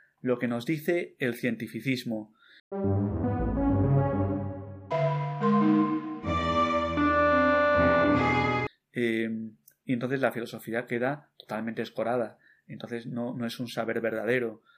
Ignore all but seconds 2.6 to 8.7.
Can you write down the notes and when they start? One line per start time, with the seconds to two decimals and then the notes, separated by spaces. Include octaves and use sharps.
2.72 G3
2.84 G2
2.95 G#2
3.11 E2
3.24 B3
3.40 A1
3.57 C#4
3.70 G2
3.83 C#3
3.97 C#4
4.13 G2
4.91 D3 E5 F5 B5
5.41 G#3 A#4 C6
5.61 A#3 D#4
6.23 E2 D5
6.97 D4
7.30 C4
7.75 E2 C3
8.11 B2 G#4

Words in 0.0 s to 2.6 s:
lo que nos dice el cientificismo.